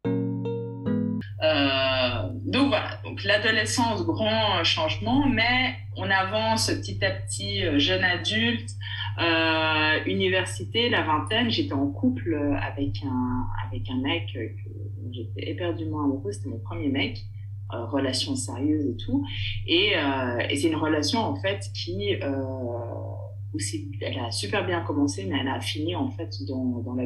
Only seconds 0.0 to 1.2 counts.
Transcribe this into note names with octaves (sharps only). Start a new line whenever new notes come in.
A#2 F#3 C#4 A#4
A#4
G#2 E3 G#3 B3 B4